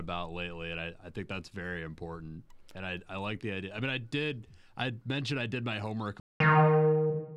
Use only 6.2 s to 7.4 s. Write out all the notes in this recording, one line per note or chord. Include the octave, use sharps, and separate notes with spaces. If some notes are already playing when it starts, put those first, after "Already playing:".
D#3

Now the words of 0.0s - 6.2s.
about lately and i, I think that's very important. And I, I like the idea. I mean i did I mentioned I did my homework